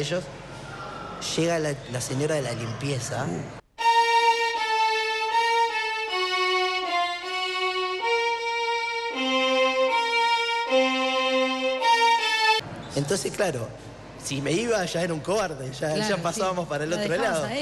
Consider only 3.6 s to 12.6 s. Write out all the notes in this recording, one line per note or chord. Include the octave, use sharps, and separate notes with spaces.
A#4 A#5
A4 A5
A#4 A#5
A4 A5
F#4 F#5
F4 F5
F#4 F#5
A#4
A#4
C4 C5
A#4
C4 C5
A#4 A#5
A4 A5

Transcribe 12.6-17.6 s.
Entonces, claro, si me iba ya era un cobarde, ya, Claro, ya pasábamos sí. para el La otro lado.